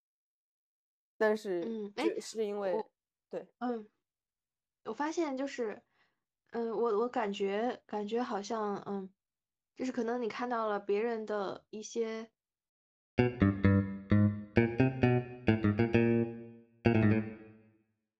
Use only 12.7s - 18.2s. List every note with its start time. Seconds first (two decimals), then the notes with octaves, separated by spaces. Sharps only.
13.19 B2
13.42 G2
13.65 G2
14.12 G#2
14.57 A#2
14.80 C3
15.03 B2
15.48 A2
15.64 G#2
15.79 A#2
15.94 A#2
16.86 A#2
16.95 A2
17.03 G#2
17.11 A2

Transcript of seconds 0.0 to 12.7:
但是嗯，是因为对，嗯。我发现就是，嗯，我我感觉感觉好像，嗯，就是可能你看到了别人的一些